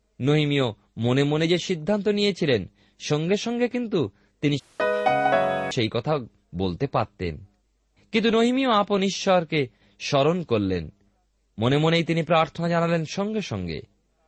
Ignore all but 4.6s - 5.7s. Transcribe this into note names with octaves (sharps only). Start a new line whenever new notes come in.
G#3 B4 D#5
C#3 D#5 F#5
F#5
F#2 C#5 E5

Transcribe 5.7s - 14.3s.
সেই কথা বলতে পারতেন। কিন্তু নহিমিও আপন ঈশ্বরকে স্মরণ করলেন। মনে মনেই তিনি প্রার্থনা জানালেন সঙ্গে সঙ্গে।